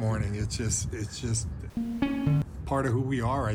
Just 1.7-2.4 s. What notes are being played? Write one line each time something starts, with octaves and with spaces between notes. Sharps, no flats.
A#3
C#4
D3